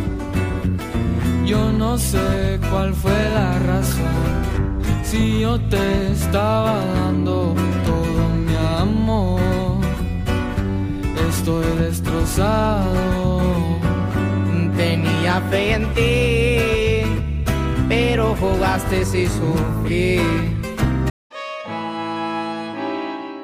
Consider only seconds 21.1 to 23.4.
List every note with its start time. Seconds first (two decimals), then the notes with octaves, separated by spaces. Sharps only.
21.31 C#5 D#5
21.66 A2 E3 E4 G#5
22.75 C#4 D#4 E4 G4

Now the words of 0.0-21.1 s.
Yo no sé cuál fue la razón. Si yo te estaba dando todo mi amor, estoy destrozado. Tenía fe en ti, pero jugaste y sufrí.